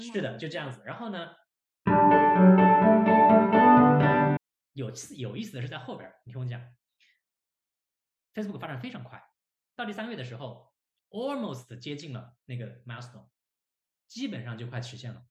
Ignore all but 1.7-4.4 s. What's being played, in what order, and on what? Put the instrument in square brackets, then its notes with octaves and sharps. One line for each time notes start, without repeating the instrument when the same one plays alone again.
[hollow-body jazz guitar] G3 [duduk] D4
[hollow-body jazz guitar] D4 A4
[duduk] F#3 [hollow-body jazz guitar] G3
[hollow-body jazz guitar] D4 A4
[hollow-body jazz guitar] G3 [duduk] A3
[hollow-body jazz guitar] D4 A4
[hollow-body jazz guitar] G3 [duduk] A3
[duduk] B3 [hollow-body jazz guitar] D4 A4
[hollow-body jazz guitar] D3
G3 D4